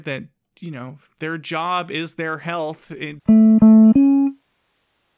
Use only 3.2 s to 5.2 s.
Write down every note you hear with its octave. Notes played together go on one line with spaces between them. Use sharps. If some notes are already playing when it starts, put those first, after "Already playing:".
A3
A3
C#4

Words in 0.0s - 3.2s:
that you know their job is their health and